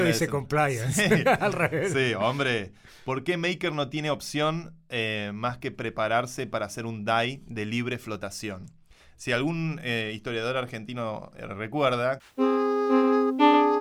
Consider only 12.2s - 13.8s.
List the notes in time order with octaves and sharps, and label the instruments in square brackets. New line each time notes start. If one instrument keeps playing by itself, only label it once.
[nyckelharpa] C4 [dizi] G#4
[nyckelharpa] C4
[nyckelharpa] D4 [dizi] G#4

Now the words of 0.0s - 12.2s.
de dice compliance. Sí. Al revés. Sí, hombre. ¿Por qué Maker no tiene opción eh, más que prepararse para hacer un DAI de libre flotación? Si algún historiador argentino recuerda,